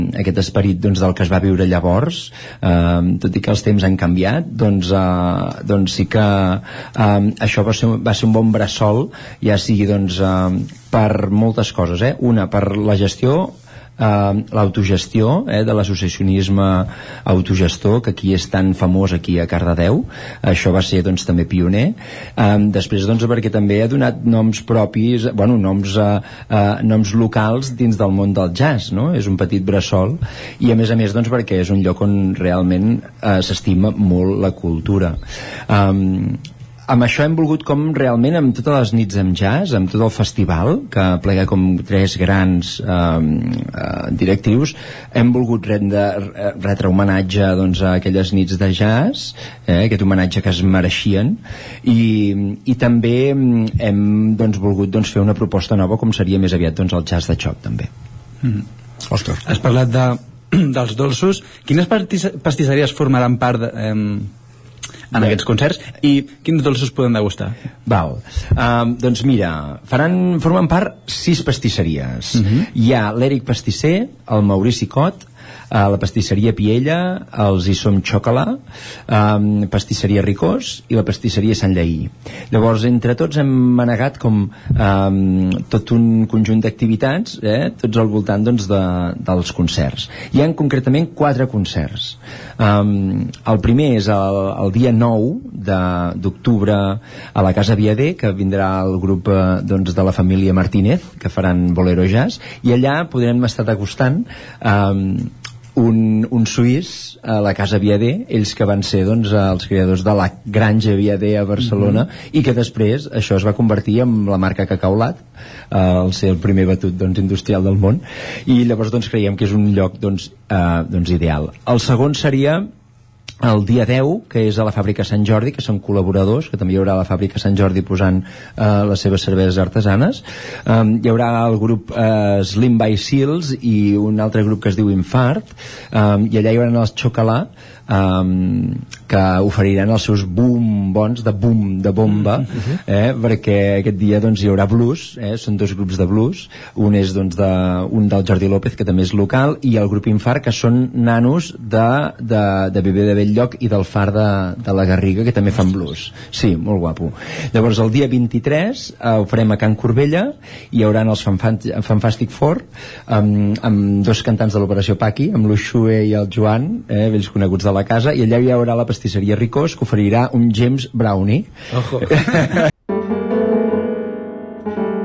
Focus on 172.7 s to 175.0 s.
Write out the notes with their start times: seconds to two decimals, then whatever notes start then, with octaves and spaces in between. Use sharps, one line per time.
172.89 G3 A3
173.10 G#3 A#3
173.30 A3 B3
173.41 A3
173.51 G#3 A#3
173.68 B3
173.72 G#3 A#3
174.66 G#3
174.77 G3 A3